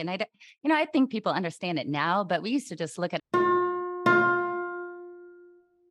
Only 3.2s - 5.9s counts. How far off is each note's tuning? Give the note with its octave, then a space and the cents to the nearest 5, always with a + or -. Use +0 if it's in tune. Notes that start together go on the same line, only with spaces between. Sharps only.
F4 +40
F4 +15